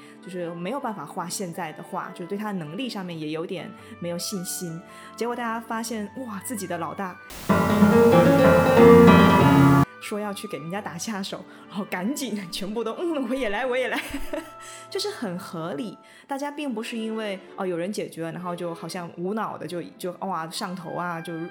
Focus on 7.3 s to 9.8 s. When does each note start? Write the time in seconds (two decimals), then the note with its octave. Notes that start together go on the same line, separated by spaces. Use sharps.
7.49 G1 G3
7.70 G#3
7.81 G1
7.92 A#3
8.12 E3 C4
8.25 C#4
8.38 C4
8.44 G1
8.66 C4
8.77 F2 A#3
9.07 G1 G3
9.19 G#3
9.30 G3
9.39 C#3 F3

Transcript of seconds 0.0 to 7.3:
就是没有办法画现在的画，就是对他的能力上面也有点没有信心。结果大家发现，哇，自己的老大